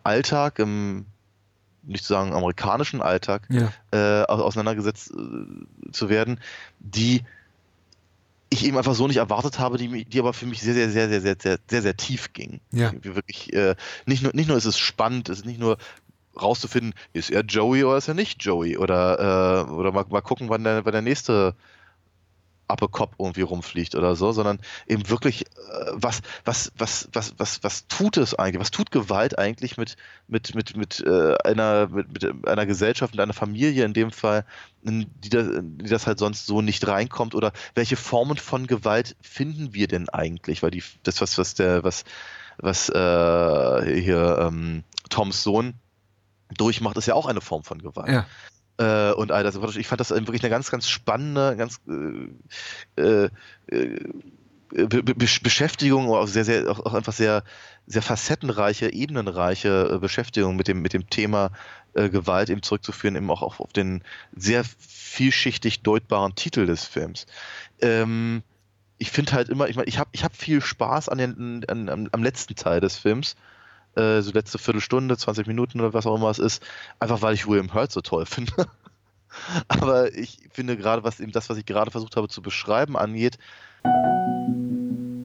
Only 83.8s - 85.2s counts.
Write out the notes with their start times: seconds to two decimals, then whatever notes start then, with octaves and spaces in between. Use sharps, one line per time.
83.85 B2 F#5
83.94 E5
84.04 F#3 F#5
84.26 B2
84.47 B2
84.70 B2
84.90 B2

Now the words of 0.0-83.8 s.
Alltag, im nicht zu sagen amerikanischen Alltag, Ja. äh, au- auseinandergesetzt äh, zu werden, die ich eben einfach so nicht erwartet habe, die, die aber für mich sehr, sehr, sehr, sehr, sehr, sehr, sehr, sehr tief ging. Ja. Wirklich, äh, nicht, nur, nicht nur ist es spannend, es ist nicht nur rauszufinden, ist er Joey oder ist er nicht Joey? Oder, äh, oder mal, mal gucken, wann der, wann der nächste Appelkopf irgendwie rumfliegt oder so, sondern eben wirklich, äh, was, was, was, was, was, was tut es eigentlich? Was tut Gewalt eigentlich mit, mit, mit, mit, äh, einer, mit, mit einer Gesellschaft, mit einer Familie in dem Fall, die das, die das halt sonst so nicht reinkommt? Oder welche Formen von Gewalt finden wir denn eigentlich? Weil die, das, was, was der, was, was äh, hier ähm, Toms Sohn durchmacht, ist ja auch eine Form von Gewalt Ja. äh, und all das. Ich fand das wirklich eine ganz, ganz spannende, ganz äh, äh, äh, Be Be Beschäftigung, auch sehr, sehr, auch, auch einfach sehr, sehr facettenreiche, ebenenreiche äh, Beschäftigung mit dem, mit dem Thema äh, Gewalt eben zurückzuführen, eben auch auf, auf den sehr vielschichtig deutbaren Titel des Films. Ähm, ich finde halt immer, ich meine, ich habe ich hab viel Spaß an den, an, am, am letzten Teil des Films, äh, so letzte Viertelstunde, 20 Minuten oder was auch immer es ist, einfach weil ich William Hurt so toll finde. Aber ich finde gerade, was eben das, was ich gerade versucht habe zu beschreiben, angeht,